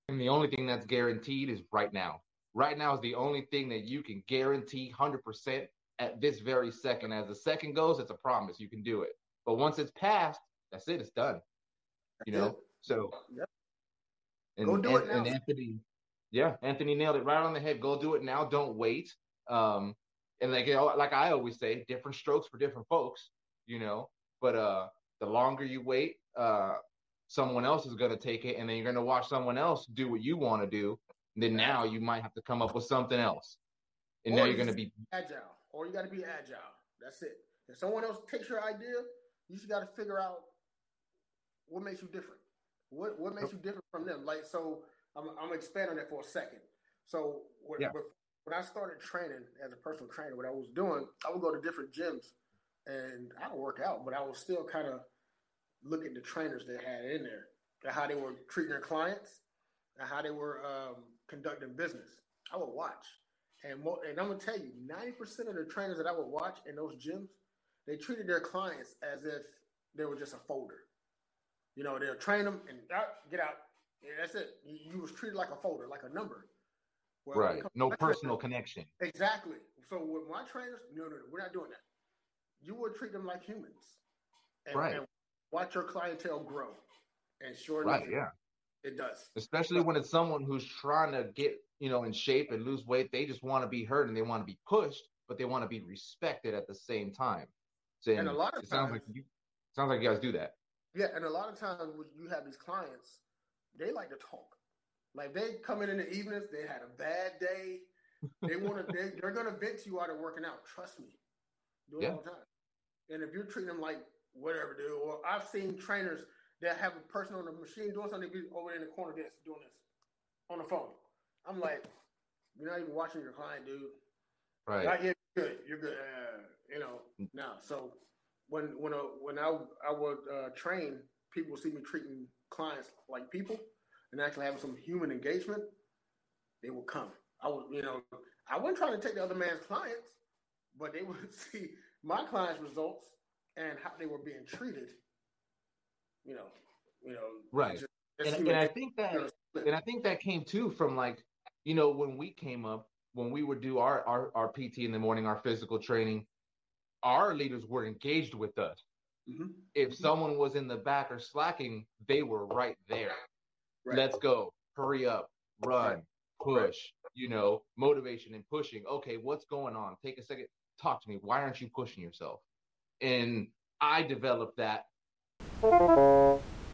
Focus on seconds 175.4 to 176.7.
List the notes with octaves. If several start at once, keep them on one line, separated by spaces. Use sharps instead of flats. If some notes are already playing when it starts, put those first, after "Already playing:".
A3
F4
F3
E4
C#3